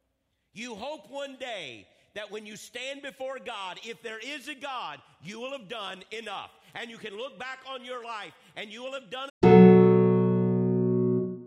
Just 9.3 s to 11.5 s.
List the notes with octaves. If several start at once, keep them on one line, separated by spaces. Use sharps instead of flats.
B2 F#3 A4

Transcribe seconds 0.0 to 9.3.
You hope one day that when you stand before God, if there is a God, you will have done enough. And you can look back on your life and you will have done